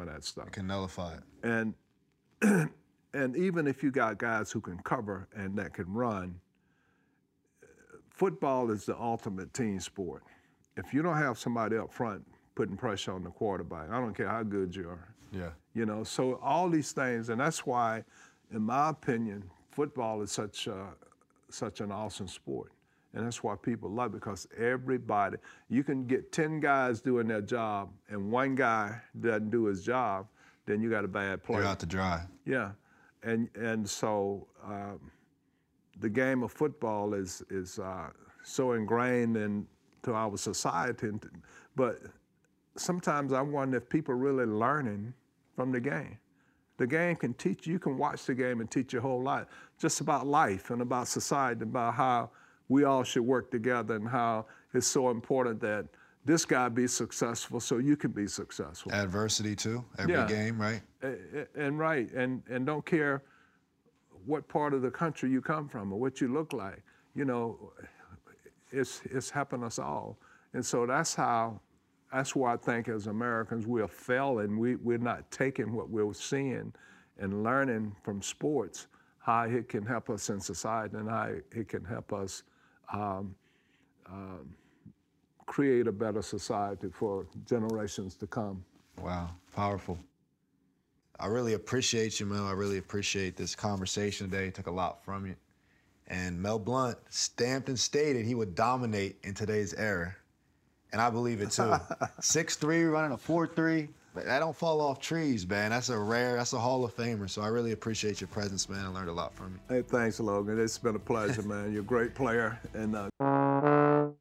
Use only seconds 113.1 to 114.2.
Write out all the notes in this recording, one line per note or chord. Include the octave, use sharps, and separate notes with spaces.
C#3
D3